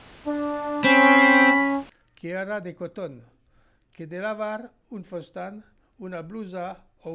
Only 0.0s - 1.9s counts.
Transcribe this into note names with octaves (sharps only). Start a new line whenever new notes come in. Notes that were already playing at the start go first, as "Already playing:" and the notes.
D4
C4 C#4 B5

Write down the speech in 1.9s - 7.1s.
de que de lavar un blusa